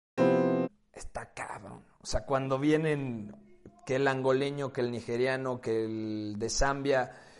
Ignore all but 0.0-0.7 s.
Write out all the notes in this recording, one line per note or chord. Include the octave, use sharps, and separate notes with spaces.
C3 F3 B3 C4 E4 G4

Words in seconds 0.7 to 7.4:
está cabrón. O sea, cuando vienen que el angoleño, que el nigeriano, que el de Zambia,